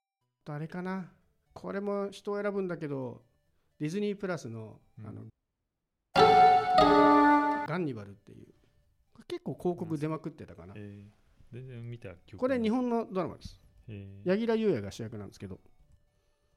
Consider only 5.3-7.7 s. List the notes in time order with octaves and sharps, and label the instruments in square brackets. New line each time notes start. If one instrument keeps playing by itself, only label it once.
[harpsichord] C#4 G4 A4 [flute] F#5
[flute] D4 [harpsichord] G#4 D#5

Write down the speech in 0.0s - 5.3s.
誰かな。これも人を選ぶんだけどディズニープラスのあのうん。